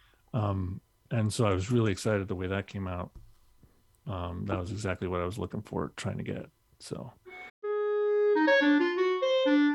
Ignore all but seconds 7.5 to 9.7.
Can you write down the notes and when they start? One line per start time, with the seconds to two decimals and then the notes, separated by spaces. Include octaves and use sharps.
7.64 G#4
8.36 D#4
8.47 C#5
8.62 D4
8.80 F4
8.97 F#4
9.22 C5
9.46 D4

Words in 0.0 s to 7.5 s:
Um, and so I was really excited the way that came out. Um, that was exactly what I was looking for, trying to get. So